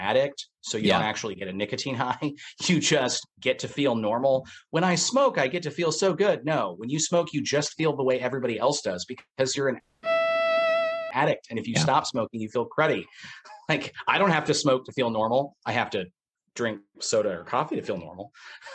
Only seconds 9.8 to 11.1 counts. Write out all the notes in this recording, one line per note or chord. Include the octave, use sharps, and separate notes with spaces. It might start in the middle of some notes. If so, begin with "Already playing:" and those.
E5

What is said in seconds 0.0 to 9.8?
addict. So you yeah. don't actually get a nicotine high. You just get to feel normal. When I smoke, I get to feel so good. No, when you smoke, you just feel the way everybody else does because you're an